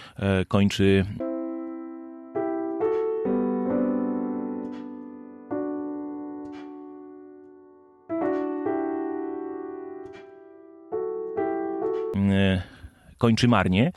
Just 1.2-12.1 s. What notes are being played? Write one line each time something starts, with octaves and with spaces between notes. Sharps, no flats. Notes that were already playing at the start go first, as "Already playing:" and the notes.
Already playing: C4 E4
E4 G4
F#4 A4
G3 B3
C4
B3 D4
D4 F#4
E4
D4 F#4
E4 G4
F#4 A4
E4 G4
F#4 A4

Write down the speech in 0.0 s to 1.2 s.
e, kończy,